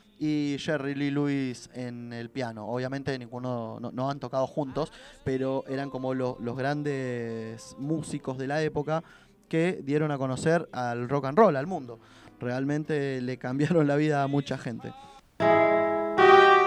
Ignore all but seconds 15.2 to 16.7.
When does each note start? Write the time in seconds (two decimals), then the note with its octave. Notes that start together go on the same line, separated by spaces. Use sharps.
15.40 G#3 E4
16.18 F#4 G4 D#5